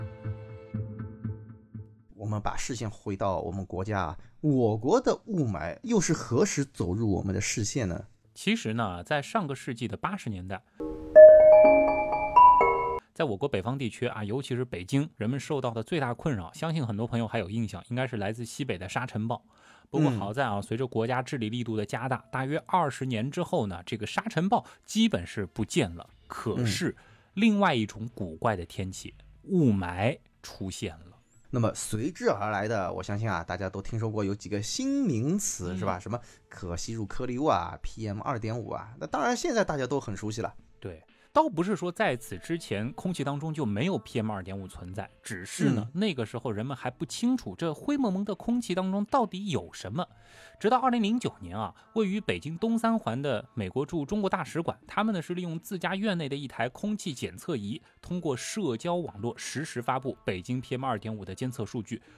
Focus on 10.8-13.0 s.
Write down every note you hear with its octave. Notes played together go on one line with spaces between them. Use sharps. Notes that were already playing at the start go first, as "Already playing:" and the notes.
Already playing: D#4 G4 A#4 C#5
D#5
C#5
G5
G#5
C#4 E4 G4 G#5
G#5
G#5
B5
G4 A#4 C#5 G5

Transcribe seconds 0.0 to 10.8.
我们把视线回到我们国家，我国的雾霾又是何时走入我们的视线呢？其实呢，在上个世纪的八十年代。